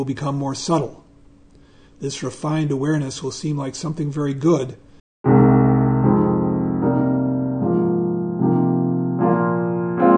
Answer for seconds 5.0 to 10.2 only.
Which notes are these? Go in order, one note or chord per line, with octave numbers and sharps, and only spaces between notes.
C2 C3 D#3 G#3
F2 D#3 G#3 C4
C3 G3 A#3 D#4 A#4
G#2 F3 A#3 F4
C3 F3 A#3 D#4 G4
A#2 F3 A#3 F4
A#2 G#3 C4 F4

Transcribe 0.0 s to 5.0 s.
become more subtle. This refined awareness will seem like something very good,